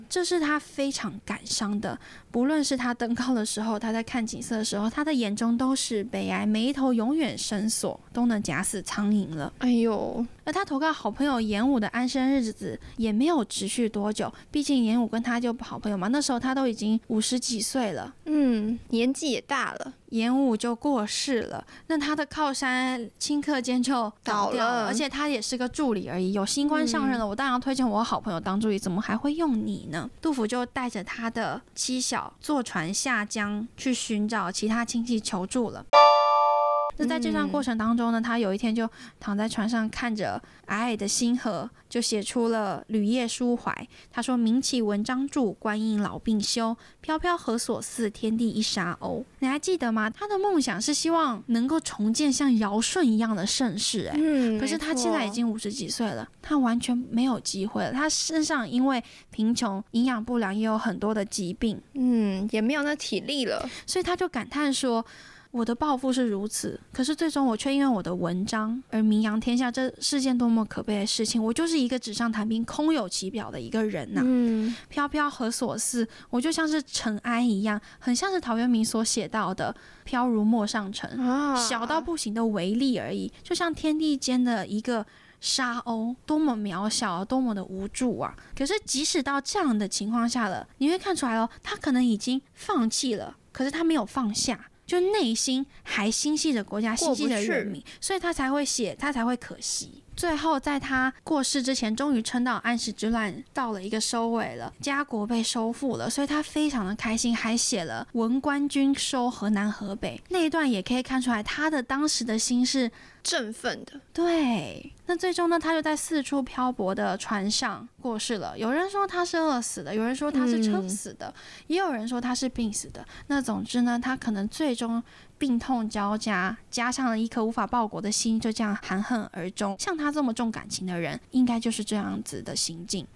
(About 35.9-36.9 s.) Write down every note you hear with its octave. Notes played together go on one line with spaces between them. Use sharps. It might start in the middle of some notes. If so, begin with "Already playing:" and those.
D5 F5 A5 B5 D6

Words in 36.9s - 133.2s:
那在这段过程当中呢，他有一天就躺在船上看着皑皑的星河，就写出了《旅夜书怀》。他说：“明启文章著，观音老病休。飘飘何所似？天地一沙鸥。”你还记得吗？他的梦想是希望能够重建像尧舜一样的盛世、哎。嗯，可是他现在已经五十几岁了，他完全没有机会了。他身上因为贫穷、营养不良，也有很多的疾病，嗯也没有那体力了，所以他就感叹说：“我的抱负是如此，可是最终我却因为我的文章而名扬天下，这是件多么可悲的事情！我就是一个纸上谈兵、空有其表的一个人呐、嗯，飘飘何所似？我就像是尘埃一样，很像是陶渊明所写到的“飘如陌上尘”，啊，小到不行的微粒而已，就像天地间的一个沙鸥，多么渺小，多么的无助啊！可是即使到这样的情况下了，你会看出来哦，他可能已经放弃了，可是他没有放下。就内心还心系着国家，心系着人民，所以他才会写，他才会可惜。最后，在他过世之前，终于撑到安史之乱到了一个收尾了，家国被收复了，所以他非常的开心，还写了“文官军收河南河北”那一段，也可以看出来他的当时的心是振奋的，对。那最终呢，他就在四处漂泊的船上过世了。有人说他是饿死的，有人说他是撑死的，也有人说他是病死的。那总之呢，他可能最终病痛交加，加上了一颗无法报国的心，就这样含恨而终。像他这么重感情的人，应该就是这样子的心境。